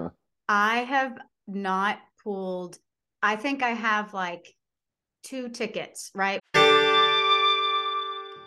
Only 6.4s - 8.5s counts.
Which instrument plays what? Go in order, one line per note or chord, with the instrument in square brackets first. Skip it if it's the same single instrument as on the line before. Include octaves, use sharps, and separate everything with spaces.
[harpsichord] D4 G4 A4 [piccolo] D6